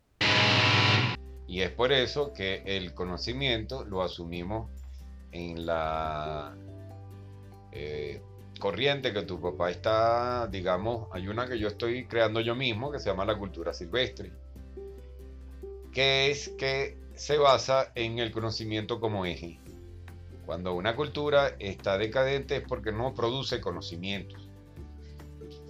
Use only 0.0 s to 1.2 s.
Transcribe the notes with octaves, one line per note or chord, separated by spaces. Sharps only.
G#2 B2